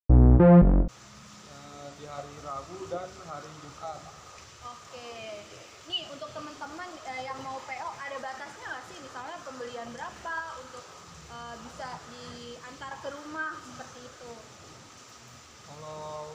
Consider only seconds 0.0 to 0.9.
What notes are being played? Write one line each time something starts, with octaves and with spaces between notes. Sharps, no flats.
B1
F3
F#1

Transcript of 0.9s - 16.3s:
eh, di hari Rabu dan hari Jumat Oke, nih untuk teman-teman eh, yang mau PO ada batasnya nggak sih? Misalnya pembelian berapa untuk eh, bisa diantar ke rumah seperti itu? kalau